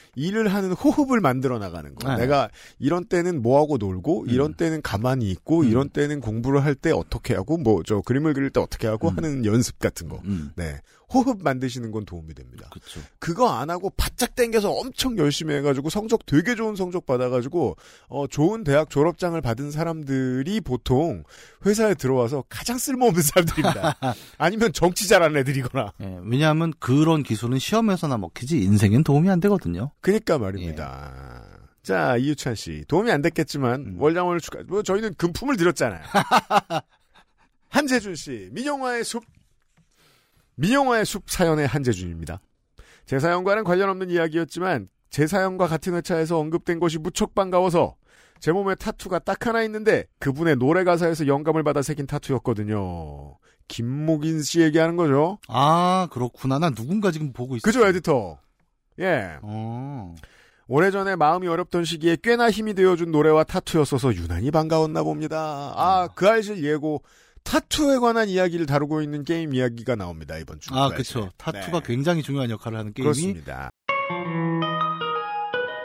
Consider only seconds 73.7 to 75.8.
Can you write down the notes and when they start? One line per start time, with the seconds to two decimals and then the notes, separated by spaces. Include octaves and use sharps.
73.89 C#5
74.10 F3
74.25 E3
74.62 D#5
74.81 D#6
75.01 A#4
75.15 G#5
75.54 B4
75.68 D#5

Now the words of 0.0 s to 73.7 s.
일을 하는 호흡을 만들어 나가는 거. 네. 내가 이런 때는 뭐 하고 놀고, 이런 때는 가만히 있고, 음. 이런 때는 공부를 할 때 어떻게 하고, 뭐 저 그림을 그릴 때 어떻게 하고 음. 하는 연습 같은 거. 음. 네, 호흡 만드시는 건 도움이 됩니다. 그쵸. 그거 안 하고 바짝 당겨서 엄청 열심히 해가지고 성적 되게 좋은 성적 받아가지고 어 좋은 대학 졸업장을 받은 사람들이 보통 회사에 들어와서 가장 쓸모없는 사람들입니다. 아니면 정치 잘하는 애들이거나. 예, 왜냐하면 그런 기술은 시험에서나 먹히지 인생엔 도움이 안 되거든요. 그니까 말입니다. 자 이유찬 씨 도움이 안 됐겠지만 음. 월장원을 축하. 뭐 저희는 금품을 드렸잖아요. 한재준 씨 민영화의 숲 민영화의 숲 사연의 한재준입니다. 제 사연과는 관련 없는 이야기였지만 제 사연과 같은 회차에서 언급된 것이 무척 반가워서 제 몸에 타투가 딱 하나 있는데 그분의 노래 가사에서 영감을 받아 새긴 타투였거든요. 김목인 씨 얘기하는 거죠. 아, 그렇구나. 난 누군가 지금 보고 있어. 그죠, 에디터? 예. 어. 오래전에 마음이 어렵던 시기에 꽤나 힘이 되어준 노래와 타투였어서 유난히 반가웠나 봅니다. 아, 그 알실 예고 타투에 관한 이야기를 다루고 있는 게임 이야기가 나옵니다, 이번 주. 아, 그쵸. 타투가 굉장히 중요한 역할을 하는 게임이 그렇습니다.